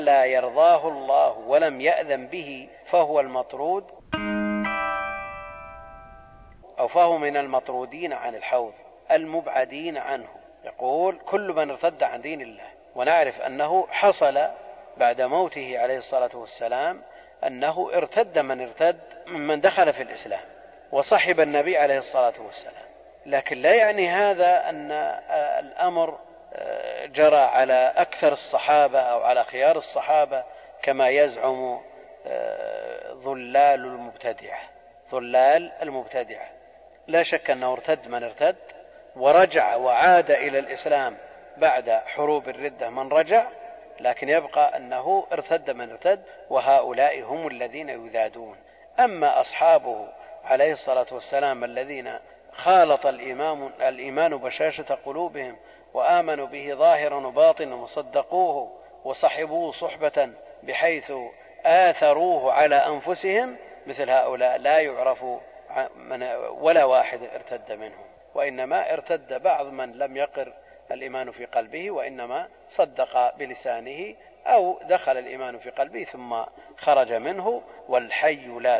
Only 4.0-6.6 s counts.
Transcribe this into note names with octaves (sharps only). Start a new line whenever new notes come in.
G#3 D#4
D5 E5 G5 B5